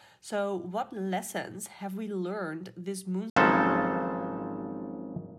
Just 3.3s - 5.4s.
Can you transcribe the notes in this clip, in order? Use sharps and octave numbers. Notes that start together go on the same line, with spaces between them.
G#1 C#3 F3 F#3 A4 C5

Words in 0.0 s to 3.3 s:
So, what lessons have we learned this moon